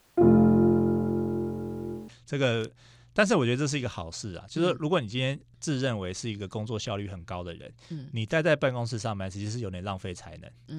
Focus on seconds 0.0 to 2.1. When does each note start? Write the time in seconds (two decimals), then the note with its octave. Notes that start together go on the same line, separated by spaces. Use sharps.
0.17 F1 F4